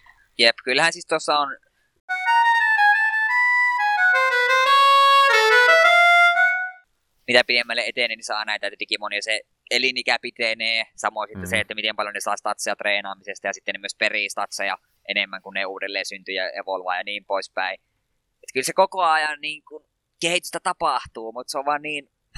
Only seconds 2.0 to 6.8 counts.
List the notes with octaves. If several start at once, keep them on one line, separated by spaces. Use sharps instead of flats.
F#5
A#5
A#5
A#5
A5
G#5
A5
A5
B5
G#5
F#5
C5
B4
C5
C#5
A#4
A4
B4
E5
F5
F#5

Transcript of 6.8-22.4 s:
mitä pidemmälle etenee, niin saa näitä Digimonia, se elinikä pitenee, samoin sitten mm. se, että miten paljon ne saa statseja treenaamisesta ja sitten ne myös perii statseja enemmän kuin ne uudelleen syntyy ja evolvaa ja niin poispäin. Et kyllä se koko ajan niin kuin, kehitystä tapahtuu, mutta se on vaan niin